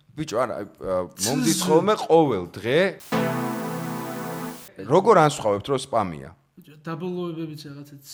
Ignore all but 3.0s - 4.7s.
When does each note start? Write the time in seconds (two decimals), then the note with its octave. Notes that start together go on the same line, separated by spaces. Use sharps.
3.12 C3 E3 A3 B3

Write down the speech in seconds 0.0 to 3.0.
ბიჭო, არა, მომდის ხოლმე ყოველ დღე,